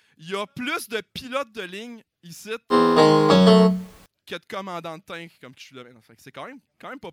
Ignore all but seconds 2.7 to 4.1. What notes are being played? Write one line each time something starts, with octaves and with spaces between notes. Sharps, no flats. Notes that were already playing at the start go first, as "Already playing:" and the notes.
Already playing: E2 C4
D#3 G#3
F#2 C#4
A3